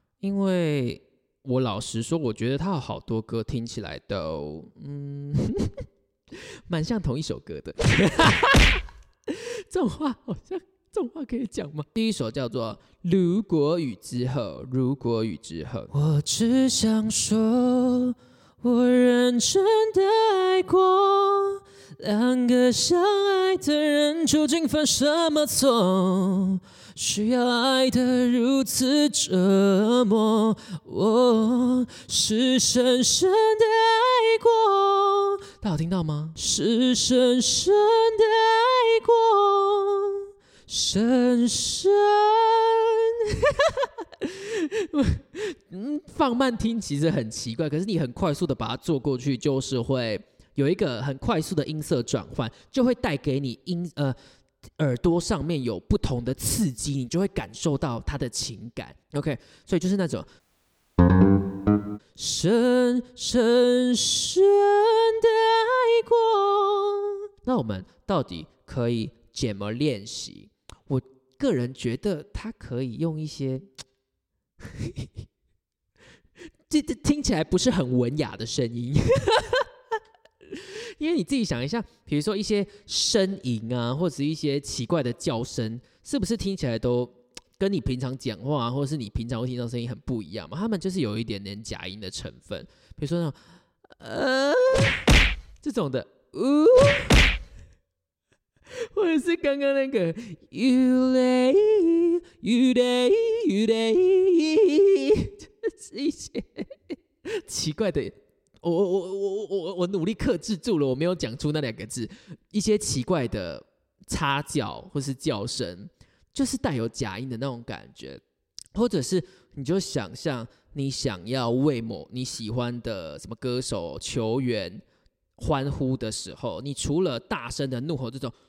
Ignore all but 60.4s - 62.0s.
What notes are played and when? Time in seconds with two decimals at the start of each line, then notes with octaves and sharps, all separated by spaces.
60.99 F2
61.10 F#2
61.21 G2
61.67 G#2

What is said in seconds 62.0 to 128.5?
深深深的爱过。那我们到底可以怎么练习？我个人觉得它可以用一些，这这听起来不是很文雅的声音。因为你自己想一下，比如说一些呻吟啊，或者是一些奇怪的叫声，是不是听起来都跟你平常讲话，或者是你平常会听到声音很不一样嘛？他们就是有一点点假音的成分，比如说那种呃这种的，呜，或者是刚刚那个 you lay you lay you lay，是一些 奇怪的。我我我我我我努力克制住了，我没有讲出那两个字。一些奇怪的插叫或是叫声，就是带有假音的那种感觉。或者是你就想象你想要为某你喜欢的什么歌手、球员欢呼的时候，你除了大声的怒吼这种